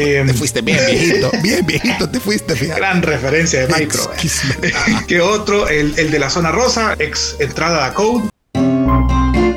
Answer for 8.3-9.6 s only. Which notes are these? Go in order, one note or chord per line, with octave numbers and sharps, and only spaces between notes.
C3 C#4 C#5
B1 C6
C4 C5
A3 D4 F4 C7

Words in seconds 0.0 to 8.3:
Em, te fuiste bien viejito, bien viejito, te fuiste. Gran referencia de micro. que otro, el, el, de la zona rosa, ex entrada a Code.